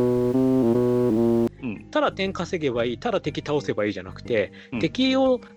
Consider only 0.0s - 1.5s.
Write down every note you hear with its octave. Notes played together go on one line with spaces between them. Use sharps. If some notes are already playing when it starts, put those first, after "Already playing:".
Already playing: B2
C3
A#2
B2
A2
A#2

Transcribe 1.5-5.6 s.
うんただ点稼げばいい、ただ敵倒せばいいじゃなくて、うん敵を